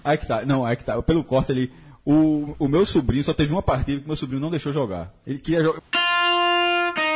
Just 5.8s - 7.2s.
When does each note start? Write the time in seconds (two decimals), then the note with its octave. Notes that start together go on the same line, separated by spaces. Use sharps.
5.95 F4
6.98 D#4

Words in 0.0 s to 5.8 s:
Aí que tá. Não, aí que tá. Pelo corte ali. O, o meu sobrinho só teve uma partida que meu sobrinho não deixou jogar. Ele queria jogar.